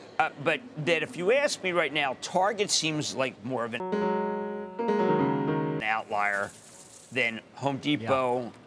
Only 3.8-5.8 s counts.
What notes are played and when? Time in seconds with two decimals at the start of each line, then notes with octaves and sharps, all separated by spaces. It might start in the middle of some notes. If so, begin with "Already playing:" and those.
Already playing: F#3
3.92 G#3
4.01 F#3
4.79 A#3
4.88 G#3
4.99 F#3
5.08 D#3
5.19 C#3
5.48 D#3